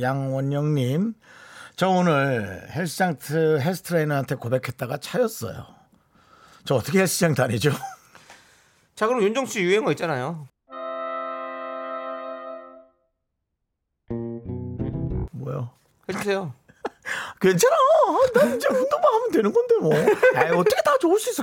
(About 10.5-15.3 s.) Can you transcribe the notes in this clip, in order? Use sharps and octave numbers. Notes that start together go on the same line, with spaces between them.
C4 F4 D#5 E5
A#2
F#2 B2
E1 A2 C3
E1 D#2 C3 E3
F#1 B1 F#2 F#3